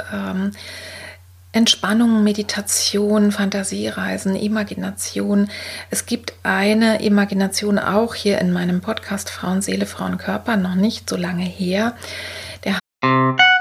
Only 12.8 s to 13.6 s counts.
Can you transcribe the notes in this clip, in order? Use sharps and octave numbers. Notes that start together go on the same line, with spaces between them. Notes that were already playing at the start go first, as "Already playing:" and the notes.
C3
F#5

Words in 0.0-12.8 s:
ähm, Entspannung, Meditation, Fantasiereisen, Imagination. Es gibt eine Imagination auch hier in meinem Podcast Frauen, Seele, Frauen, Körper, noch nicht so lange her. Der